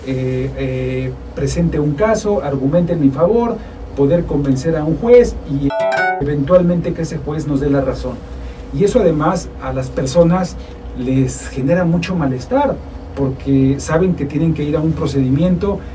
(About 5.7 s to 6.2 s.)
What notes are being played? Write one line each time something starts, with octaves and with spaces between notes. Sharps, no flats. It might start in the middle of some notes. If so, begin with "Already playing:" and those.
Already playing: D4 E5
G3
G5
F#3 F#5